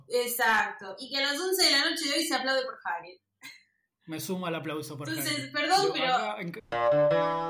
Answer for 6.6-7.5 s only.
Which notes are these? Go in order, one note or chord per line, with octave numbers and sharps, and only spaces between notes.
A#2
D3
E3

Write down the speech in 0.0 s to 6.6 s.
Exacto. Y que a las 11 de la noche de hoy se aplaude por Harry. Me sumo al aplauso por Entonces, perdón, pero- en-